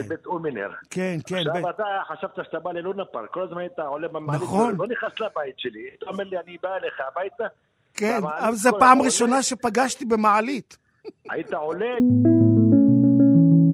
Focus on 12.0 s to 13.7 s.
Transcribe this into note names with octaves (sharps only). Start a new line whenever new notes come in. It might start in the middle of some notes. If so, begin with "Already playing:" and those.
Already playing: B3
A2
E4
A2
A3
C#4
B2
C#4
C#4
E3
E3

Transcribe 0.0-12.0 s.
בית אולמינר. כן, כן. עכשיו ב... אתה חשבת שאתה בא ללונה פארק, כל הזמן היית עולה במעלית, נכון. לא נכנס לבית שלי, אתה אומר לי, אני בא אליך הביתה. כן, אבל זו פעם ראשונה שפגשתי במעלית. היית עולה,